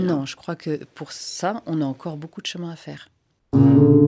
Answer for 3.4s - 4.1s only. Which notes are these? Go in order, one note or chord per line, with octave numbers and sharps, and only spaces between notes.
A#2 C#3
D3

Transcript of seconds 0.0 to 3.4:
Non, je crois que pour ça, on a encore beaucoup de chemin à faire.